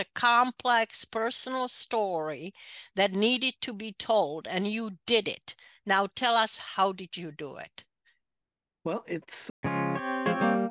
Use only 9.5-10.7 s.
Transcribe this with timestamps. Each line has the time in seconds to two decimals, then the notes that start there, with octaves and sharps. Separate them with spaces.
9.64 C#3 F3 G#3 C#4 F4
9.95 C4 G4 C#5
10.26 F3 G#3 C4 G4 C#5
10.41 G3 A#3